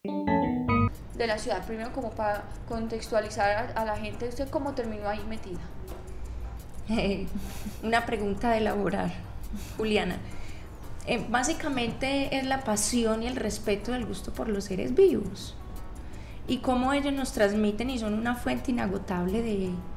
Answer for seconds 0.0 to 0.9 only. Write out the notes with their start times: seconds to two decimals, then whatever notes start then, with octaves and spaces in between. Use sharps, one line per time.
0.05 G3 D4
0.27 F2 A3 C#4 G#5 A5 B6
0.42 A1 D#3 B3
0.68 G1 G#2 A#3 B5 D#6 C#7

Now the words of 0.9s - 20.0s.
de la ciudad? Primero como para contextualizar a, a la gente, ¿usted cómo terminó ahí metida? Eh, una pregunta de elaborar, Juliana. Eh, básicamente es la pasión y el respeto del gusto por los seres vivos y cómo ellos nos transmiten y son una fuente inagotable de,